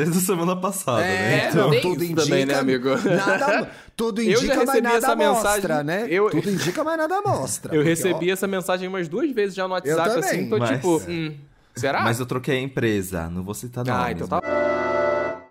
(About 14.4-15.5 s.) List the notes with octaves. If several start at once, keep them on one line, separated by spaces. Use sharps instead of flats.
F2 B2 F3 D4 E5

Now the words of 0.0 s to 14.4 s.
desde a semana passada, né? É, Então, tem tudo indica, também, né, amigo? Nada, tudo Eu já indica, mas recebi nada essa mostra, mensagem, né? eu- Tudo indica, mas nada mostra. Eu Porque, recebi essa mensagem umas duas vezes já no WhatsApp, assim, tô mas- tipo, hum, será? Mas eu troquei a empresa, não vou citar nomes. Ah, então tá